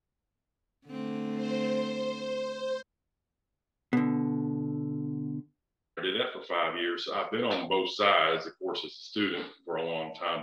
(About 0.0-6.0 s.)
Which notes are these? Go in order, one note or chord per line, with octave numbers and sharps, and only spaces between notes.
D3 A3 C4
C5
B2 D3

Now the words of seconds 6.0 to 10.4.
I did that for five years. So I've been on both sides, of course, as a student for a long time,